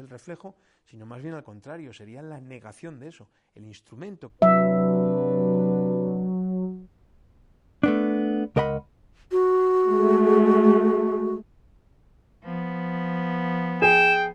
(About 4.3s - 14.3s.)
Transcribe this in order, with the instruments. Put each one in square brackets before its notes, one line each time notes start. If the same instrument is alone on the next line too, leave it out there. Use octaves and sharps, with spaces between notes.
[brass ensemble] C3 D4 B4 [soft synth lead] F#3 [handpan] E5
[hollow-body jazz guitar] A3 B3 D4
C#2 A#4 D#5 F#5 B5
[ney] F#4
[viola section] G#3 A3
[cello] F3 B3
[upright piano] G#4 [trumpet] G5 [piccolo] E7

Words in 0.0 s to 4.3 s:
el reflejo, sino más bien al contrario, sería la negación de eso, el instrumento